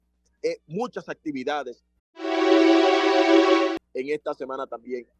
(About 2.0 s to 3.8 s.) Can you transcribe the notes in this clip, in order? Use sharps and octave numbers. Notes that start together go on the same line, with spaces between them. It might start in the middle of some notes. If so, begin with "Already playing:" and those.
E4 F#4 G4 C#5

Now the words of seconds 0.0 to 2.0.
eh, muchas actividades